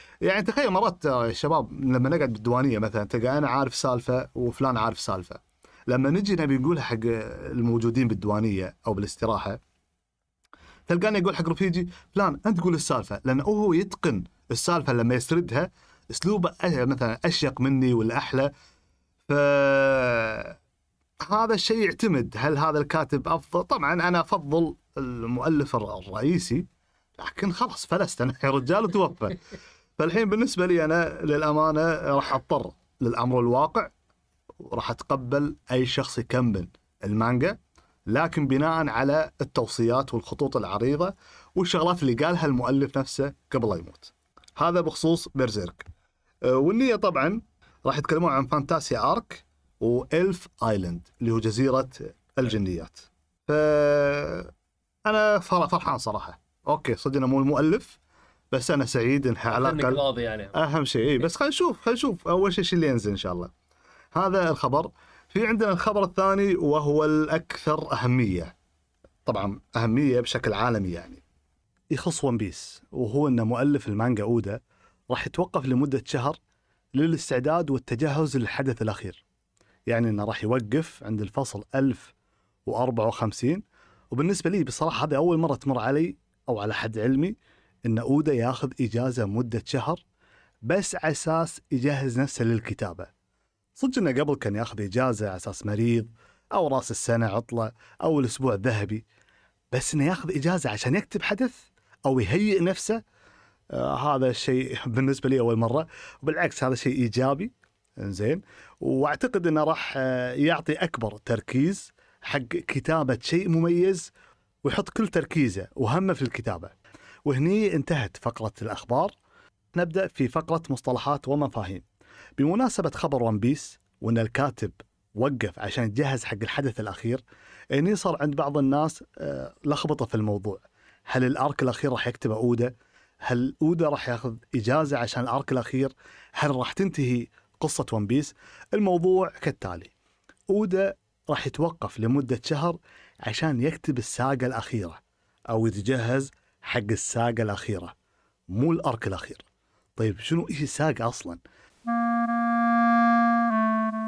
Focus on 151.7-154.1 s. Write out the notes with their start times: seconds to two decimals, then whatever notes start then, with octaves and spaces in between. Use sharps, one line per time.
151.87 A#3
152.27 A#3
153.51 A3
153.91 A3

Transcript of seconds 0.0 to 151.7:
يعني تخيل مرات آه، الشباب لما نقعد بالديوانية مثلا تلقى أنا عارف سالفة وفلان عارف سالفة. لما نجي نبي نقولها حق الموجودين بالديوانية أو بالاستراحة تلقاني يقول حق رفيجي فلان أنت قول السالفة. لأنه هو يتقن السالفة لما يسردها اسلوبه أ- مثلا أشيق مني ولا أحلى. ف هذا الشيء يعتمد هل هذا الكاتب أفضل؟ طبعا أنا أفضل المؤلف الر- الرئيسي. لكن خلاص فلست أنا يا رجال وتوفى فالحين بالنسبة لي أنا للأمانة راح أضطر للأمر الواقع وراح أتقبل أي شخص يكمل المانجا لكن بناء على التوصيات والخطوط العريضة والشغلات اللي قالها المؤلف نفسه قبل لا يموت. هذا بخصوص Berserk. أه، والنية طبعا راح يتكلمون عن Fantasia arc و Elf Island اللي هو جزيرة الجنيات. ف أنا فر- فرحان صراحة. okay صدق أنا مو المؤلف بس أنا سعيد انها على الاقل راضي يعني. أهم شيء. إيه بس خلينا نشوف خلينا نشوف. أول شيء اللي ينزل إن شاء الله. هذا الخبر. في عندنا الخبر الثاني وهو الأكثر أهمية. طبعا أهمية بشكل عالمي يعني. يخص ون بيس وهو ان مؤلف المانجا أودا راح يتوقف لمدة شهر للاستعداد والتجهز للحدث الأخير. يعني إنه راح يوقف عند الفصل 1054 وبالنسبة لي بصراحة هذه أول مرة تمر علي أو على حد علمي إن اودا ياخذ إجازة مدة شهر بس على أساس يجهز نفسه للكتابة. صدق إنه قبل كان ياخذ إجازة على أساس مريض أو راس السنة عطلة أو الأسبوع الذهبي بس إنه ياخذ إجازة عشان يكتب حدث أو يهيئ نفسه. آه هذا الشيء بالنسبة لي أول مرة وبالعكس هذا شيء إيجابي. زين وأعتقد إنه راح آه، يعطي أكبر تركيز حق كتابة شيء مميز ويحط كل تركيزه وهمه في الكتابة. وهني انتهت فقرة الأخبار نبدأ في فقرة مصطلحات ومفاهيم. بمناسبة خبر One Piece وأن الكاتب وقف عشان يتجهز حق الحدث الأخير هني صار عند بعض الناس آه، لخبطة في الموضوع. هل ال arc الأخير راح يكتبه اودا؟ هل اودا راح ياخذ إجازة عشان ال arc الأخير؟ هل راح تنتهي قصة One Piece؟ الموضوع كالتالي. اودا راح يتوقف لمدة شهر عشان يكتب الساقة الأخيرة أو يتجهز حق الساقة الأخيرة مو الأرك الأخير. طيب شنو إيش الساقه أصلا؟